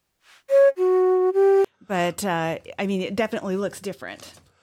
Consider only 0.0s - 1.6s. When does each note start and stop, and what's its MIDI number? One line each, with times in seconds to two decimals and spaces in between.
0.50 0.69 73
0.78 1.30 66
1.34 1.61 67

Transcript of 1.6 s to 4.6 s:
but uh, I mean it definitely looks different.